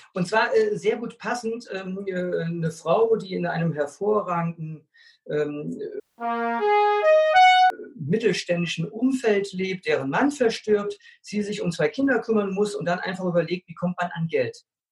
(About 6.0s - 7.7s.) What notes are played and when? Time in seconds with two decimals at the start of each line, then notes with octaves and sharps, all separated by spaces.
6.21 A#3
6.60 G#4
7.03 D#5
7.34 F#5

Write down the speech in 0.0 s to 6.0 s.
Und zwar äh, sehr gut passend ähm, äh, eine Frau, die in einem hervorragenden ähm,